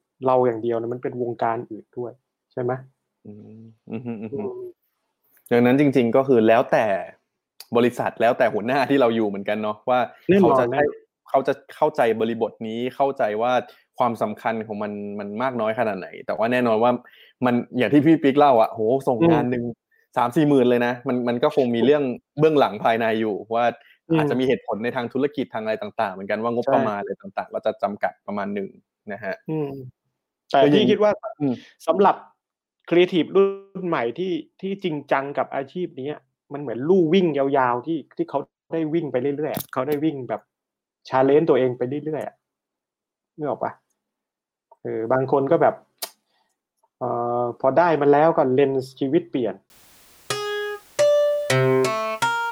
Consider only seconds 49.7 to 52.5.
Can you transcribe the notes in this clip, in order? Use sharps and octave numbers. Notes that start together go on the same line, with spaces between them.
G#4
D5
C3
A3
A#4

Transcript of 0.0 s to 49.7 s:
เราอย่างเดียวนะมันเป็นวงการอื่นด้วยใช่ไหมอืมอืมอืมอืมดังนั้นจริง ๆก็คือแล้วแต่บริษัทแล้วแต่หัวหน้าที่เราอยู่เหมือนกันเนาะว่าแน่นเขาอนจะแน่ใช้นอนเขาจะเข้าใจบริบทนี้เข้าใจว่าความสำคัญของมันมันมากน้อยขนาดไหน แต่ว่าแน่นอนว่ามันอย่างที่พี่ปิ๊กเล่าอะโหส่งงานหนึ่งสามสี่หมื่นเลยนะมันมันก็คงมีเรื่องเบื้องหลังภายในอยู่ว่าอาจจะมีเหตุผลในทางธุรกิจทางอะไรต่าง ๆ เหมือนกันว่างบประมาณอะไรต่างๆ ก็จะจำกัดประมาณหนึ่งนะฮะอืมแต่ก็ยังพี่คิดว่าอืมสำหรับครีเอทีฟรุ่นใหม่ที่ที่จริงจังกับอาชีพนี้มันเหมือนลู่วิ่งยาวๆที่ที่เขาได้วิ่งไปเรื่อยๆเขาได้วิ่งแบบ challenge ตัวเองไปเรื่อยๆอะ นึกออกปะเออบางคนก็แบบเอ่อพอได้มันแล้วก็เลนส์ชีวิตเปลี่ยน